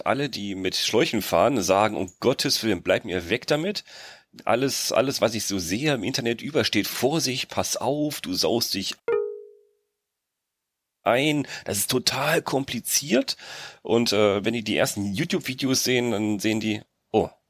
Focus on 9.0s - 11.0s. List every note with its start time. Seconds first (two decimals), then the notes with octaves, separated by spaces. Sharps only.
9.08 G#4 A#4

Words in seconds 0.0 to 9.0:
Alle, die mit Schläuchen fahren, sagen, um Gottes Willen, bleib mir weg damit. Alles, alles, was ich so sehe im Internet übersteht, Vorsicht, pass auf, du saust dich